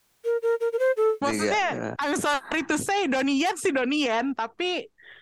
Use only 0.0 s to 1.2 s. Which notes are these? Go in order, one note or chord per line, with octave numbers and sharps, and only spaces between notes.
A#4
A#4
A#4
A#4
C5
A4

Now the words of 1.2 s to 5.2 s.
maksudnya I'm sorry to say Donnie Yen sih Donnie Yen, tapi